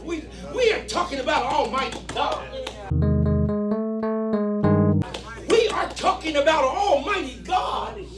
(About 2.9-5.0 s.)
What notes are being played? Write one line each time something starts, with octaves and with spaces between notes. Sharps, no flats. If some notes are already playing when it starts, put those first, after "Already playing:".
Already playing: E2 C3 D#3
G#3
G#3
G#3
A3
A3
G#3
G2 D#3 G#3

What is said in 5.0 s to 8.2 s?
We are talking about Almighty God.